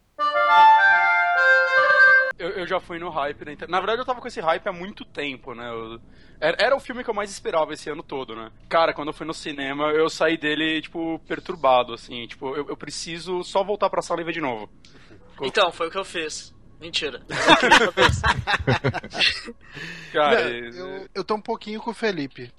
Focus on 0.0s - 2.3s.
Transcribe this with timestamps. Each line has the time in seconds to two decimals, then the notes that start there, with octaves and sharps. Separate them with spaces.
0.19 D5
0.35 F5
0.49 A5
0.78 G5
0.93 F5
1.37 C5
1.66 C5
1.77 D5
1.86 C5